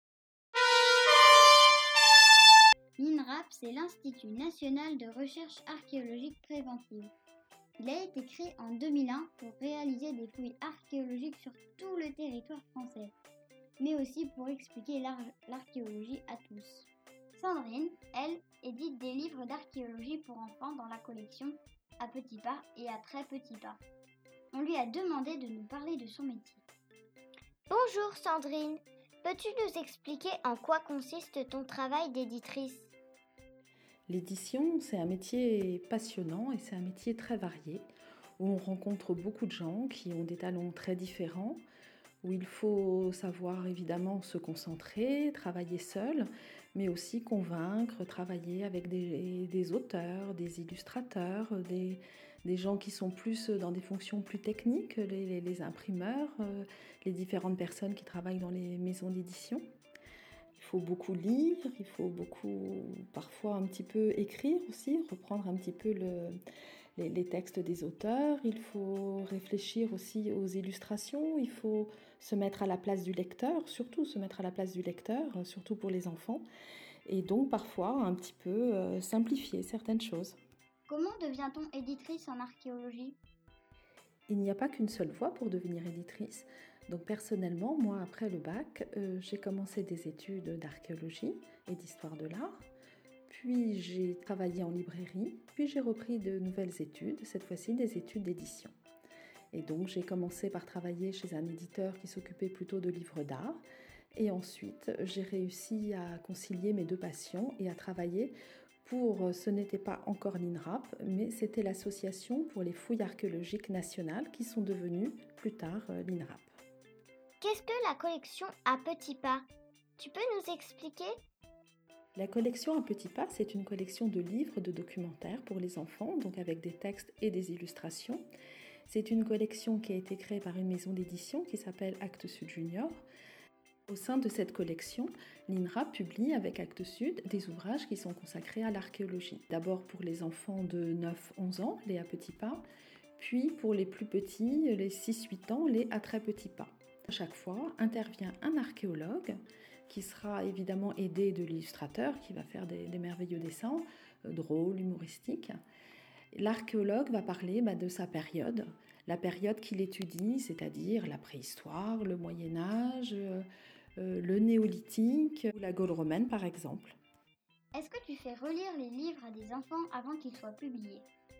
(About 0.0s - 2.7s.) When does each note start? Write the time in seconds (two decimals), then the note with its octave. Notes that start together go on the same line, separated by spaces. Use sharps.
0.55 A#4 B4
1.07 D5 C6
1.96 A5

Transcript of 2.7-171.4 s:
L'INRAP, c'est l'Institut national de recherche archéologique préventive. Il a été créé en 2001 pour réaliser des fouilles archéologiques sur tout le territoire français, mais aussi pour expliquer l'ar- l'archéologie à tous. Sandrine, elle, édite des livres d'archéologie pour enfants dans la collection À petits pas et à très petits pas. On lui a demandé de nous parler de son métier. Bonjour Sandrine, peux-tu nous expliquer en quoi consiste ton travail d'éditrice? L'édition, c'est un métier passionnant et c'est un métier très varié, où on rencontre beaucoup de gens qui ont des talents très différents, où il faut savoir évidemment se concentrer, travailler seul, mais aussi convaincre, travailler avec des, auteurs, des illustrateurs, des, gens qui sont plus dans des fonctions plus techniques, les imprimeurs, euh, les différentes personnes qui travaillent dans les maisons d'édition. Il faut beaucoup lire, il faut beaucoup, parfois un petit peu écrire aussi, reprendre un petit peu le- les, les textes des auteurs. Il faut réfléchir aussi aux illustrations. Il faut se mettre à la place du lecteur, surtout se mettre à la place du lecteur, euh, surtout pour les enfants. Et donc parfois un petit peu euh, simplifier certaines choses. Comment devient-on éditrice en archéologie? Il n'y a pas qu'une seule voie pour devenir éditrice. Donc personnellement, moi, après le bac, euh, j'ai commencé des études d'archéologie et d'histoire de l'art. Puis j'ai travaillé en librairie. Puis j'ai repris de nouvelles études, cette fois-ci des études d'édition. Et donc j'ai commencé par travailler chez un éditeur qui s'occupait plutôt de livres d'art. Et ensuite, j'ai réussi à concilier mes deux passions et à travailler pour, ce n'était pas encore l'INRAP, mais c'était l'Association pour les fouilles archéologiques nationales qui sont devenues plus tard euh, l'INRAP. Qu'est-ce que la collection à petits pas? Tu peux nous expliquer? La collection à petits pas, c'est une collection de livres, de documentaires pour les enfants, donc avec des textes et des illustrations. C'est une collection qui a été créée par une maison d'édition qui s'appelle Actes Sud Junior. Au sein de cette collection, l'INRA publie avec Actes Sud des ouvrages qui sont consacrés à l'archéologie. D'abord pour les enfants de 9-11 ans, les à petits pas, puis pour les plus petits, les 6-8 ans, les à très petits pas. Chaque fois intervient un archéologue qui sera évidemment aidé de l'illustrateur qui va faire des, merveilleux dessins, euh, drôles, humoristiques. L'archéologue va parler bah, de sa période, la période qu'il étudie, c'est-à-dire la préhistoire, le Moyen Âge, euh, euh, le néolithique la Gaule romaine par exemple. Est-ce que tu fais relire les livres à des enfants avant qu'ils soient publiés?